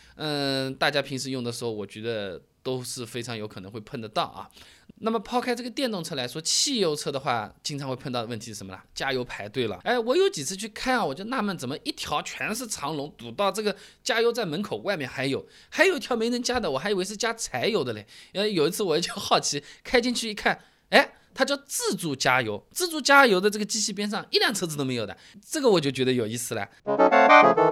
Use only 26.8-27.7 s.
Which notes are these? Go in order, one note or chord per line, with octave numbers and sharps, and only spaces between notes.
C#3 G#3
F#3 C#4 D#4 A4
A3 C4 C#5 F5 F#5 A5
D4 D#5 F#5 G5 C6 D6
C#3 F3 A3 G#4
D#3 E3 A4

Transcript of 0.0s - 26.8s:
嗯，大家平时用的时候，我觉得都是非常有可能会碰得到啊。那么抛开这个电动车来说，汽油车的话，经常会碰到的问题是什么呢？加油排队了。哎，我有几次去看啊，我就纳闷，怎么一条全是长龙，堵到这个加油站门口外面还有，还有一条没人加的，我还以为是加柴油的嘞。呃，有一次我就好奇，开进去一看，哎。它叫自助加油，自助加油的这个机器边上一辆车子都没有的，这个我就觉得有意思了。